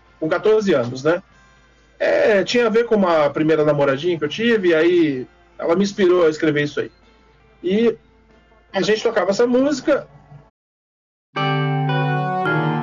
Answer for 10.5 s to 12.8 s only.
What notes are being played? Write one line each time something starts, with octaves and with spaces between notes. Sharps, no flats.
D3 C4 G4 A4 D5
F#3 F#4 B4
A#2 D3 D#3 G#4 F6